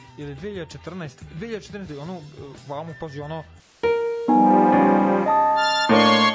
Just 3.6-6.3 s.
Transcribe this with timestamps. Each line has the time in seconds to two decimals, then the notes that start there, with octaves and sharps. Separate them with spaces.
3.83 A#4
4.28 F3 G3 B3 D#4 G#5
4.72 C#2
5.26 D#5 A5 D#6
5.56 F6 A6
5.89 A2 A#3 D4 C#5 C6 C#6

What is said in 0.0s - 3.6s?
ili 2014. 2014. ono vamo pazi ono